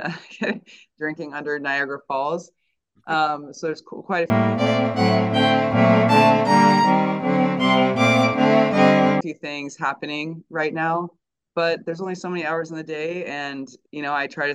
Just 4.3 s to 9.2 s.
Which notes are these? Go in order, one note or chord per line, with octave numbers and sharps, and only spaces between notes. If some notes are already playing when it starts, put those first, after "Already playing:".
Already playing: A2 G3 A#3
A#2 A3 C4 D5
A2 F#3 A3 C4 F#5
D3 A3 C4 G5
A#2 F#3 A3 C4
D3 A3 C4 A5
D3 G3 A#3 A#5
D#3 G3 C4
D3 F#3 C4
C3 G3 C4 C6
A#2 A3 C4 D6
D3 A3 C4
D3 G3 C4 D#5